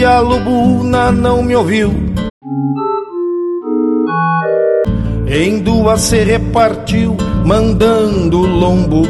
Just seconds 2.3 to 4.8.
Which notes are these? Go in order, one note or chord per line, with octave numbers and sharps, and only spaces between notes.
C#3 C4 C#4
G4 G#4 A5 E6
F4
B3 D#4 G#4 A4
E3 G#5 C#6 F#6
G4 A#4 B4 D5 D#5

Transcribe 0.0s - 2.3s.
a lobuna não me ouviu.